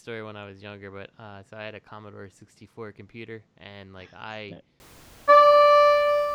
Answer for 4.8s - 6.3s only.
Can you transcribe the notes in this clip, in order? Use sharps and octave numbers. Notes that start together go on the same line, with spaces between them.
D5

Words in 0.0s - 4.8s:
story when I was younger, but uh, so I had a Commodore 64 computer, and like I